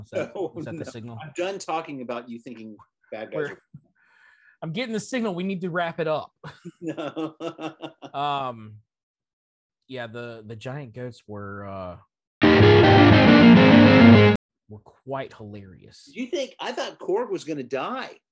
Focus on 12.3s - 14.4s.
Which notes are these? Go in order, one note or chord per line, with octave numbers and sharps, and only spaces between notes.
D#4 G4
G#2
F4 G#4
G#2 D#4 G4
D4 F4
G#3 C4 D#4
A#3 D4
F3 A#3
G#3 C4
G#2 A#3 D4
G#3 C4
G#2 A#3
G#3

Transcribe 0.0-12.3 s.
Is that, no, is that no. the signal? I'm done talking about you thinking bad guys. Are... I'm getting the signal. We need to wrap it up. no. um, yeah, the the giant goats were uh